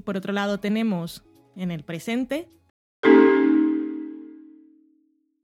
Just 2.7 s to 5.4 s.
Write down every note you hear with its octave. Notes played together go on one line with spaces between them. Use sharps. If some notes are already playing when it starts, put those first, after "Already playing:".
A#3 C#4 D#4 G4 A4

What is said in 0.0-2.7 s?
por otro lado, tenemos en el presente